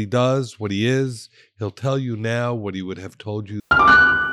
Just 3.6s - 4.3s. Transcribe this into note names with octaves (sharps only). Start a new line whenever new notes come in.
F6
D6
F#6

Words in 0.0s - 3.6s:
he does, what he is, he'll tell you now what he would have told you